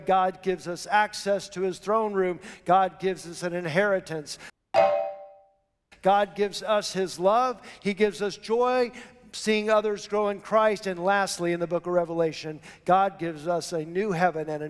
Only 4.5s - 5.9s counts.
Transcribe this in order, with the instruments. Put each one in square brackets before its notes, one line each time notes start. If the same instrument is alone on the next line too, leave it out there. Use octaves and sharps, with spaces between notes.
[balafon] D5 E5 G5